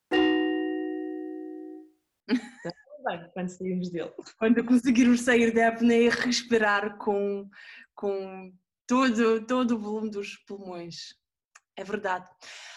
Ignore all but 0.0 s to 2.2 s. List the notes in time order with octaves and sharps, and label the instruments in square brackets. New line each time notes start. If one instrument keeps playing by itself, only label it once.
[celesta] D#4 F#4 B4 F#5 A#6 F7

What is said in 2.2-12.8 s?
tão bem quando saímos dele. Quando conseguirmos sair da apneia e respirar com, com todo, todo o volume dos pulmões. É verdade.